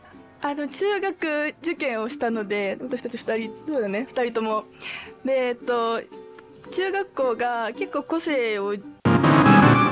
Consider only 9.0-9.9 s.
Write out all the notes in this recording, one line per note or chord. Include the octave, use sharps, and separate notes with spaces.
G#2 C#3 F3 A#3
D3 E3 C4 C#4 D#4
B2 D#3 G3 G#3 G#5 E6
A#2 D3 C4 D4 F#4
D6